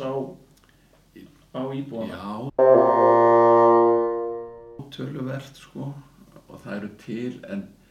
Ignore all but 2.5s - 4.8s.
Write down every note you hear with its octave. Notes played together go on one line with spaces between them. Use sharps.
C3
A#2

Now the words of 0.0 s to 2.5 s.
á á íbúana? Já,